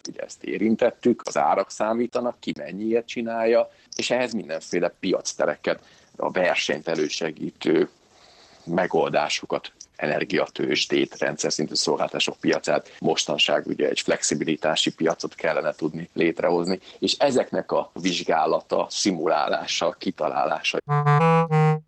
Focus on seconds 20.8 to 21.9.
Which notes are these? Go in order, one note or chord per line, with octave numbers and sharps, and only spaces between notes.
D3
D3
E3
D#3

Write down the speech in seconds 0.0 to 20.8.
ugye ezt érintettük, az árak számítanak, ki mennyiért csinálja, és ehhez mindenféle piactereket, a versenyt elősegítő megoldásokat energiatősdét, rendszer szintű szolgáltások piacát, mostanság ugye egy flexibilitási piacot kellene tudni létrehozni, és ezeknek a vizsgálata, szimulálása, kitalálása